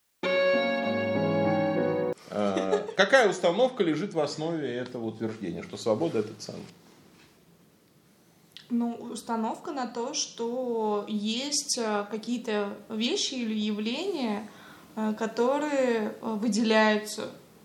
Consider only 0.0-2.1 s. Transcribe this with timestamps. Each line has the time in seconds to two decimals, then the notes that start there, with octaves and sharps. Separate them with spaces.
0.23 F#3 C#5
0.53 A#3 C#4
0.84 G#2 C#5
1.15 E3 G#3 C#4
1.45 D#3
1.75 F#3 B3 F#4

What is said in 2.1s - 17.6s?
Э, Какая установка лежит в основе этого утверждения, что свобода это ценно? Ну, установка на то, что есть э, какие-то вещи или явления, э, которые выделяются,